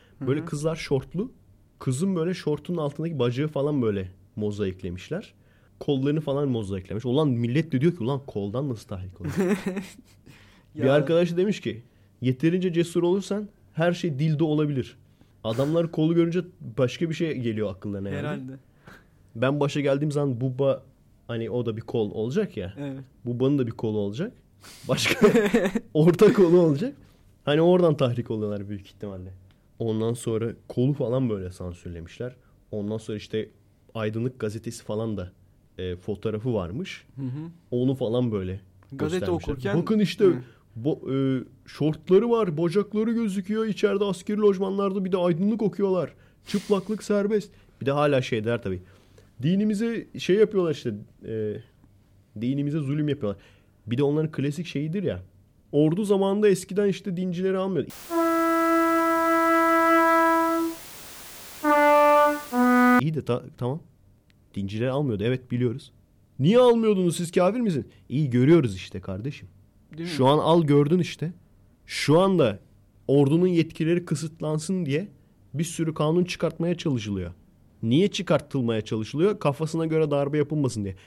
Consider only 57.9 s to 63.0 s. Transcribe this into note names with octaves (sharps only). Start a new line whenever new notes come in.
E4
D4
B3